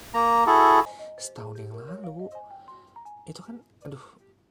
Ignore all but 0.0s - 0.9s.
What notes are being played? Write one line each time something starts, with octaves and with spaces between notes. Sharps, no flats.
A#3 A#5
E4 F#4 G#4 A4